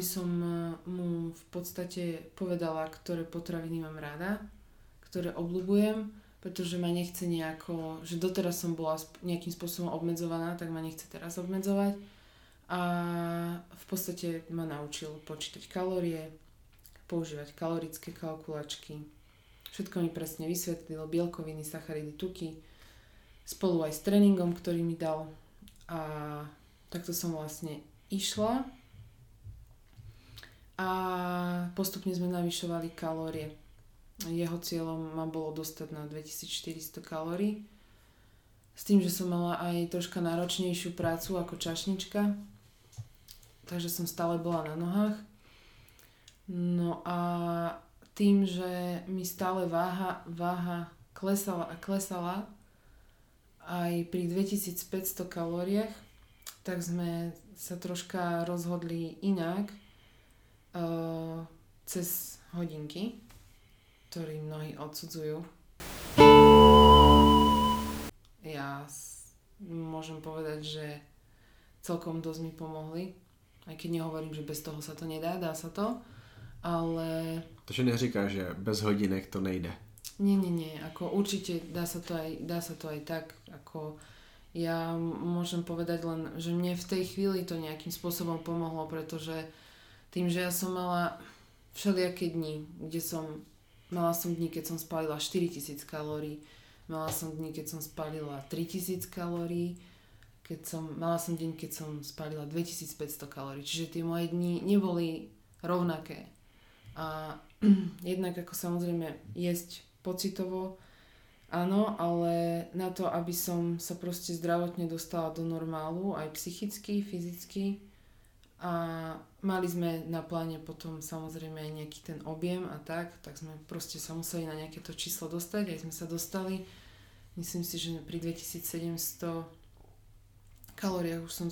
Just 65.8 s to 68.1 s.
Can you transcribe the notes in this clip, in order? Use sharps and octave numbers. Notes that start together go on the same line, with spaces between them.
D2 D4 A4 B5